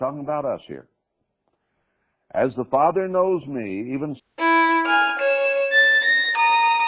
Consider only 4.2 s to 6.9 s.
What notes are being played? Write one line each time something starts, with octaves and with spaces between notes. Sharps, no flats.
E4
G#5 F6
C#5 E7
A6
A#6
A#5 D#6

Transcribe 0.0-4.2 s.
talking about us here. As the Father knows me, even